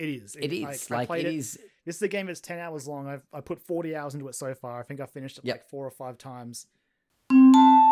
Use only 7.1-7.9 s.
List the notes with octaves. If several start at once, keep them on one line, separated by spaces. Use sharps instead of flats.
C4
A5